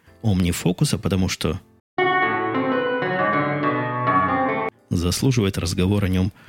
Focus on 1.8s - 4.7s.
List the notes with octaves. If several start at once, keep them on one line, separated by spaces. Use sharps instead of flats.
F#4
A2
C4
B4
F#3
G#2
D3
B2
F#2
C4
A3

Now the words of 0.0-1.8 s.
омнифокуса, потому что